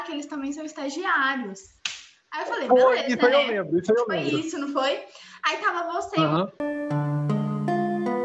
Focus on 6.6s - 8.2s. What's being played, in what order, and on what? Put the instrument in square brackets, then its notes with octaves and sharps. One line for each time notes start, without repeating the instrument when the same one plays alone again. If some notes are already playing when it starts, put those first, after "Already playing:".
Already playing: [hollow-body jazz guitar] D4
D3
G#3
F4
B3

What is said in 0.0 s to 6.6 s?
que eles também são estagiários. Aí eu falei, beleza, isso né? eu lembro, isso eu foi lembro. isso, não foi? Aí tava você uhum.